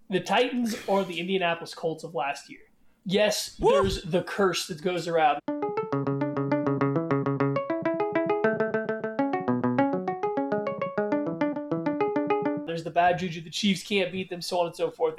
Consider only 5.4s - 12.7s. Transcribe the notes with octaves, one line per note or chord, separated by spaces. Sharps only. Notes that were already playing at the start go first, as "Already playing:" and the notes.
D4
G#4
A4
C#3
C#3
D4
C#3
D4
C#3
C#3
E3
C#3
C#3
C#3
C#5
E4
E4
G#4
E4
G#4
A3
A3
A3
A3
A3
C#4
F#4
B2
B2
C#4
F#3
F#4
G#4
C#4
G#3
C#5
C#5
G#3
D4
E3
D4
D4
E3
D4
G#4
D4
G#4
D4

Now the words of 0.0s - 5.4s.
The Titans are the Indianapolis Colts of last year. Yes, Woo! there's the curse that goes around.